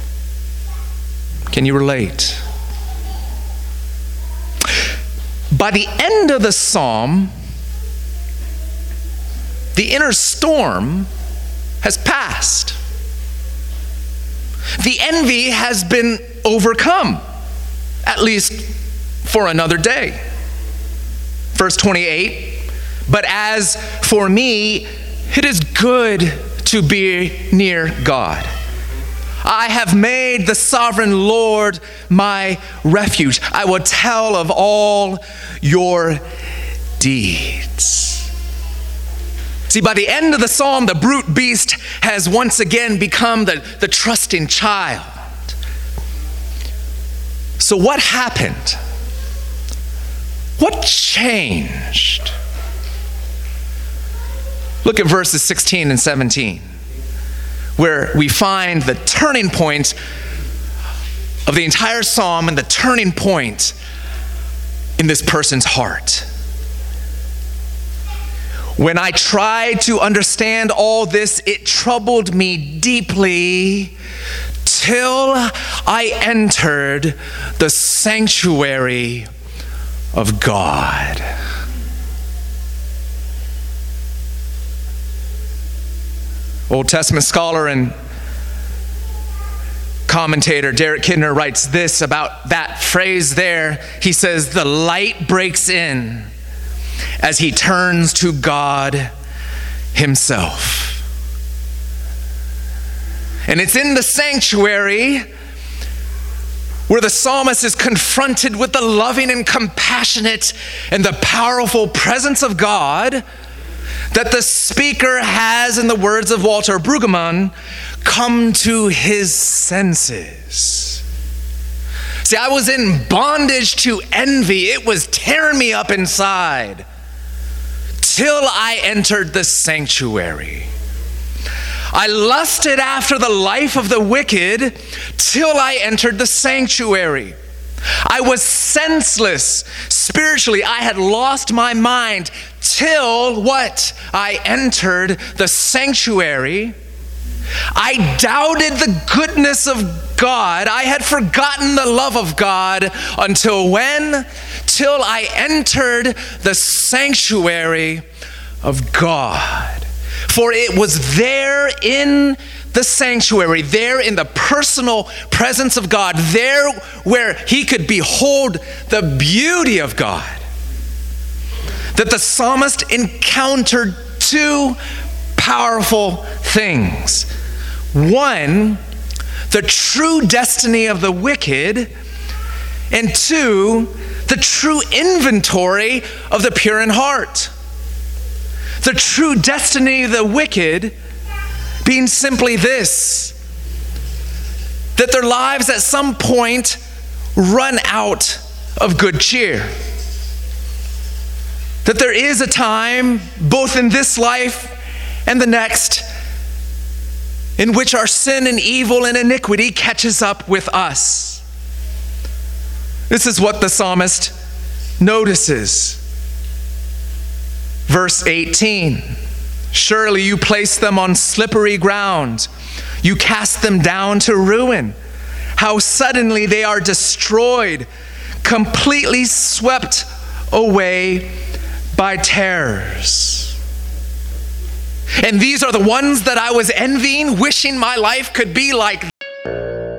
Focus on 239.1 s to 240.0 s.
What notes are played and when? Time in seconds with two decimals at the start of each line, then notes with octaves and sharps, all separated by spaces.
239.21 C#5
239.45 A#1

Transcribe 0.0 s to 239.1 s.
Can you relate? By the end of the psalm, the inner storm has passed. The envy has been overcome, at least for another day. Verse 28 But as for me, it is good to be near God. I have made the sovereign Lord my refuge. I will tell of all your deeds. See, by the end of the psalm, the brute beast has once again become the, the trusting child. So, what happened? What changed? Look at verses 16 and 17 where we find the turning point of the entire psalm and the turning point in this person's heart. When I tried to understand all this, it troubled me deeply till I entered the sanctuary of God. Old Testament scholar and commentator Derek Kidner writes this about that phrase there. He says, The light breaks in as he turns to God Himself. And it's in the sanctuary where the psalmist is confronted with the loving and compassionate and the powerful presence of God that the speaker has, in the words of Walter Brueggemann, come to his senses. See, I was in bondage to envy, it was tearing me up inside till I entered the sanctuary. I lusted after the life of the wicked till I entered the sanctuary. I was senseless spiritually. I had lost my mind till what? I entered the sanctuary. I doubted the goodness of God. I had forgotten the love of God until when? Till I entered the sanctuary of God. For it was there in the sanctuary, there in the personal presence of God, there where he could behold the beauty of God, that the psalmist encountered two powerful things. One, the true destiny of the wicked, and two, the true inventory of the pure in heart. The true destiny of the wicked being simply this that their lives at some point run out of good cheer. That there is a time, both in this life and the next, in which our sin and evil and iniquity catches up with us. This is what the psalmist notices. Verse 18 Surely you place them on slippery ground, you cast them down to ruin. How suddenly they are destroyed, completely swept away by terrors. And these are the ones that I was envying, wishing my life could be like